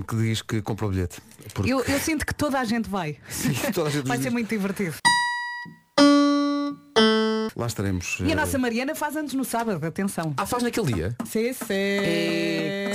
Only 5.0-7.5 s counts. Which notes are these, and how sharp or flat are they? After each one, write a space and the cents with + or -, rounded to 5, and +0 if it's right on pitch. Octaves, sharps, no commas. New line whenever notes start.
B5 -40
D4 -40
A3 -5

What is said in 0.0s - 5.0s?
que diz que comprou bilhete. Porque Eu, eu sinto que toda a gente vai. toda a gente Vai ser muito divertido.